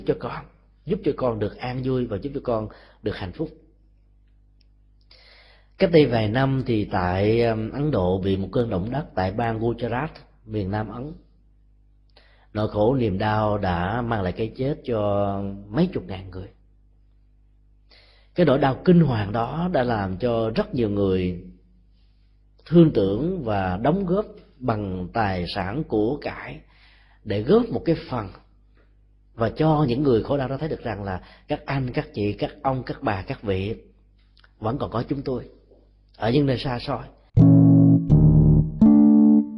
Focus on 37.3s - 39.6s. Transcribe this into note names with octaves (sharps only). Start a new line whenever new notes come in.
A#2 E3 C#4
D1 D2 D#3
A3 D4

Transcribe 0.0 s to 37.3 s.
cho con, giúp cho con được an vui và giúp cho con được hạnh phúc cách đây vài năm thì tại um, ấn độ bị một cơn động đất tại bang gujarat, miền nam ấn. Nỗi khổ niềm đau đã mang lại cái chết cho mấy chục ngàn người. Cái nỗi đau kinh hoàng đó đã làm cho rất nhiều người thương tưởng và đóng góp bằng tài sản của cải để góp một cái phần và cho những người khổ đau đó thấy được rằng là các anh, các chị, các ông, các bà, các vị vẫn còn có chúng tôi ở những nơi xa xôi,